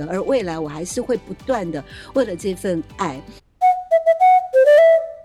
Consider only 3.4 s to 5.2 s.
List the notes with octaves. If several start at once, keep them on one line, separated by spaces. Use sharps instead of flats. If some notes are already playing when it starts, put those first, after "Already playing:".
F#5
E5
E5
F#5
C5
D5
E5